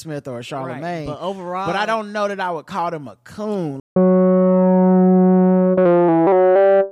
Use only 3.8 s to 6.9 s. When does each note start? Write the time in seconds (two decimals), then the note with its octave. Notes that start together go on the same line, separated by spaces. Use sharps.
3.96 F#3
5.77 F#3
5.85 F3
6.08 E3
6.27 G3
6.32 F#3
6.56 G3